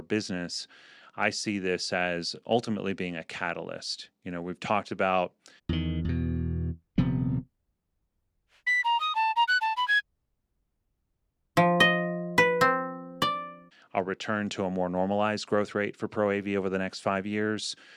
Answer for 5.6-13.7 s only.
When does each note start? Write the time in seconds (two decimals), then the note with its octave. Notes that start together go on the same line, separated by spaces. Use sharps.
5.69 E2 D#3
6.05 E2 B2
6.98 D#1 C3 F3 B3
8.67 B6
8.84 A#5
9.00 D#6
9.15 A5
9.36 A#5
9.48 F#6
9.61 A5
9.77 B5
9.88 G#6
11.57 F3
11.80 D#5
12.38 B4
12.61 C4
13.22 D5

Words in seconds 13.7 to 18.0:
a return to a more normalized growth rate for Pro AV over the next five years.